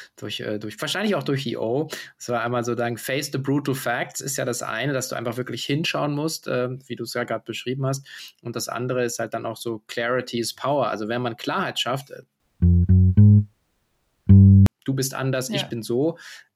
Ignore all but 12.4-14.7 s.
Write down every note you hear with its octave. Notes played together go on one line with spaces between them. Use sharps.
F2
F#2
G#2
G2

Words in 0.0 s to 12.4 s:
durch, äh, durch wahrscheinlich auch durch EO. Es war einmal so sagen, face the brutal facts ist ja das eine, dass du einfach wirklich hinschauen musst, äh, wie du es ja gerade beschrieben hast. Und das andere ist halt dann auch so Clarity is Power. Also wenn man Klarheit schafft, äh,